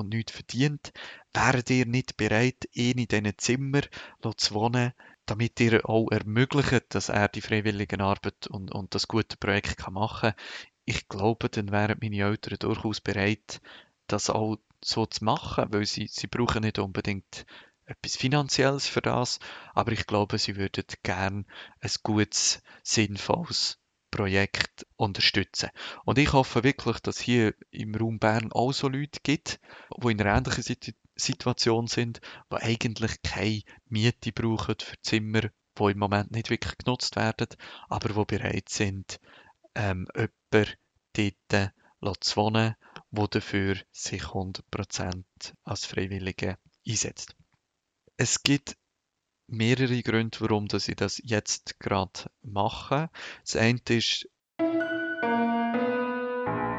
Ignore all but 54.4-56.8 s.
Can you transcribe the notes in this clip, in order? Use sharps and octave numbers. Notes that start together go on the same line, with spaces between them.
E4
F#6
A#3
B3
A#1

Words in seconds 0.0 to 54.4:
und nichts verdient, wäret ihr nicht bereit, ihn in diesen Zimmer zu wohnen, damit ihr auch ermöglicht, dass er die Freiwilligenarbeit und, und das gute Projekt kann machen kann. Ich glaube, dann wären meine Eltern durchaus bereit, das auch so zu machen, weil sie, sie brauchen nicht unbedingt etwas Finanzielles für das, aber ich glaube, sie würden gern ein gutes, sinnvolles Projekt unterstützen. Und ich hoffe wirklich, dass hier im Raum Bern auch so Leute gibt, die in einer ähnlichen Situation sind, die eigentlich keine Miete brauchen für Zimmer, die im Moment nicht wirklich genutzt werden, aber die bereit sind, ähm, jemanden dort zu wohnen wo dafür sich 100% als Freiwillige einsetzt. Es gibt mehrere Gründe, warum dass ich das jetzt gerade mache. Das eine ist